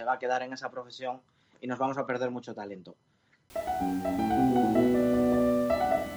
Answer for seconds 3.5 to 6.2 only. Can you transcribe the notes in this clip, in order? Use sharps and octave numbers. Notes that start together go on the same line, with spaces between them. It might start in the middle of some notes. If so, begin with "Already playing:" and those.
E5
F#5
F#2 G5
F#2
E5
A2 G5
F#5
C3
B2
F#5
A2
B2 E5
D5
D5
D5
E5
F#5
E5